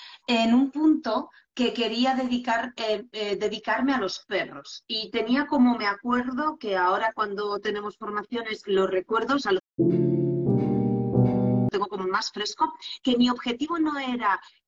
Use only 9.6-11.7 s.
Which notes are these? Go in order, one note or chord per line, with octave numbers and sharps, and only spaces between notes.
C#3 F3 A3 D4 F#4
B2 G3 A#3 D4 G4
B2 G3 B3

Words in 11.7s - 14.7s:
tengo como más fresco, que mi objetivo no era